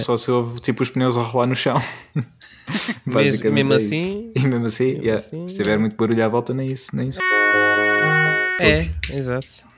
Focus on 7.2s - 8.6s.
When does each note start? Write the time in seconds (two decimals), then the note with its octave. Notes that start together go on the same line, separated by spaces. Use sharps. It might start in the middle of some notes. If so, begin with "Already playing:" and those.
Already playing: F#4
7.29 G#2
7.53 G#2
7.76 G#2
7.99 D#3
8.23 G#2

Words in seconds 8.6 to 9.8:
É, exato.